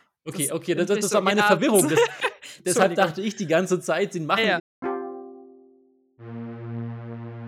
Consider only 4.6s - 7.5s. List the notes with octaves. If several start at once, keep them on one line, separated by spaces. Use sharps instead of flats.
C4 F4 G4
A#2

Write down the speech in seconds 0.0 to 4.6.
Okay, okay, das, das, das war meine Verwirrung. Das, deshalb dachte ich die ganze Zeit, sie machen Ja, ja.